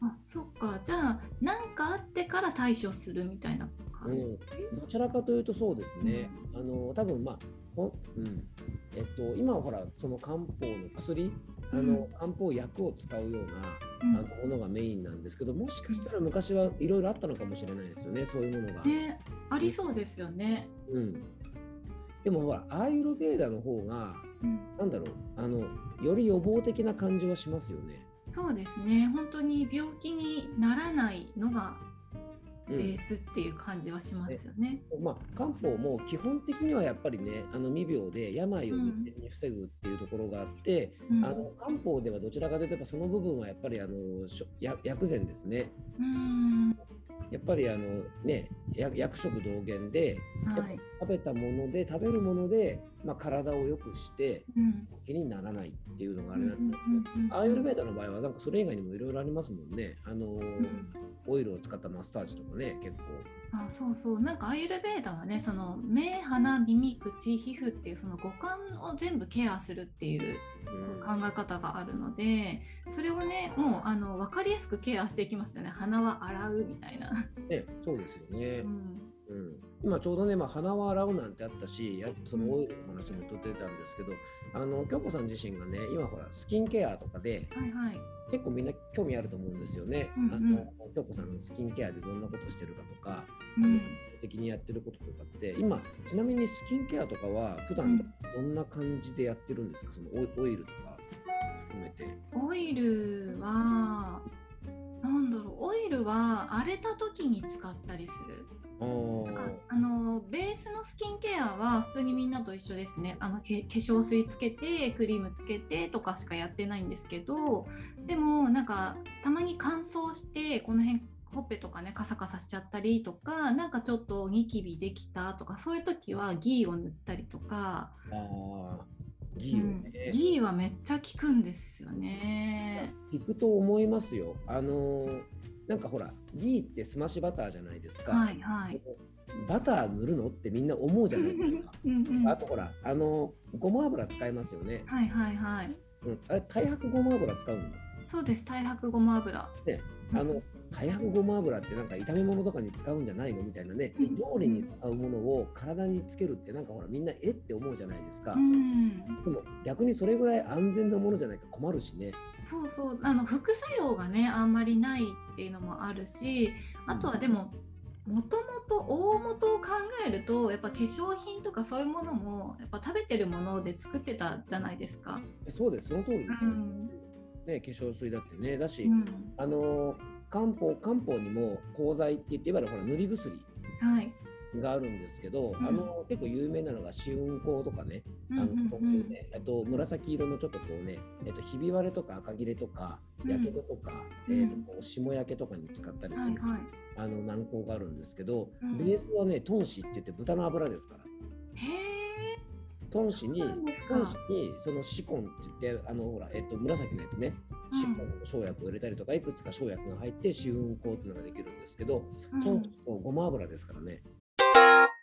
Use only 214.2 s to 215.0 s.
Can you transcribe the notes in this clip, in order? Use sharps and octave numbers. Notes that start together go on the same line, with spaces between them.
G4 C5
C4 F4 A#4 C#5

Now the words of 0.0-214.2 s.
あそっか。じゃあ何かあってから対処するみたいな。な感じ、うん、どちらかというとそうですね、うん、あの多分まあほ、うん。えっと、今はほらその漢方の薬あの、漢方薬を使うような、あのものがメインなんですけどもしかしたら昔はいろいろあったのかもしれないですよねそういうものが。ね、ありそうですよね。うん、でもほらアーユルベーダの方が、うん、なんだろうあのより予防的な感じはしますよね。そうですね。本当に病気にならないのがベースっていう感じはしますよね。うん、まあ、漢方も基本的にはやっぱりねあの未病で病を未然に防ぐっていうところがあって、うん、あの漢方ではどちらかというとその部分はやっぱりあの薬膳ですね。うんやっぱりあのね薬食同源で、はい、食べたもので食べるもので、まあ、体を良くして気にならないっていうのがあれなんですけど、アーユルベーダの場合はなんかそれ以外にもいろいろありますもんね。あの、うん、オイルを使ったマッサージとかね結構。あそうそう。なんかアーユルベーダはねその目鼻耳口皮膚っていうその五感を全部ケアするっていう考え方があるので、うん、それをねもうあの分かりやすくケアしていきますよね。鼻は洗うみたいな。ねそうですよね。うんうん、今ちょうどね、まあ、鼻を洗うなんてあったしやそのオイルの話もとってたんですけど、あの京子さん自身がね今ほらスキンケアとかで、はいはい、結構みんな興味あると思うんですよね。うんうん、あの京子さんスキンケアでどんなことしてるかとか、うん、的にやってることとかって今ちなみにスキンケアとかは普段どんな感じでやってるんですか、そのオイルとか含めて。オイルはなんだろうオイルは荒れた時に使ったりする。あのベースのスキンケアは普通にみんなと一緒ですね。あの化粧水つけてクリームつけてとかしかやってないんですけどでもなんかたまに乾燥してこの辺ほっぺとかねカサカサしちゃったりとかなんかちょっとニキビできたとかそういう時はギーを塗ったりとかギーをね、うん、ギーはめっちゃ効くんですよね。効くと思いますよ。あのなんかほらギーってスマッシュバターじゃないですか。はいはい。バター塗るのってみんな思うじゃないですか。うん、あとほらあのごま油使いますよね。はいはいはい、うん、あれ太白ごま油使うの？そうです。太白ごま油。ねあの太白ごま油ってなんか炒め物とかに使うんじゃないのみたいなね、料理に使うものを体につけるってなんかほらみんなえって思うじゃないですか、うん、でも逆にそれぐらい安全なものじゃないか困るしね。そうそう。あの副作用がねあんまりないっていうのもあるしあとはでも、もともと大元を考えるとやっぱ化粧品とかそういうものもやっぱ食べてるもので作ってたじゃないですか。そうです。その通りですよ、うんね、化粧水だってね。だし、うん、あの漢方漢方にも鋼剤って言っていわゆるほら塗り薬があるんですけど、はい、あの結構有名なのが試運香とかね、あのそういうね、あと紫色のちょっとこうね、えっと、ひび割れとか赤切れとかやけどとか、うん、えー、と霜焼けとかに使ったりする、はいはい、あの軟膏があるんですけど、うん、ベースはね豚脂って言って豚の油ですから。へ豚脂に豚脂にそのシコンって言ってあのほら、えっと、紫のやつね、シコンの生薬を入れたりとかいくつか生薬が入って試運香っていうのができるんですけど、うん、豚とごま油ですからね。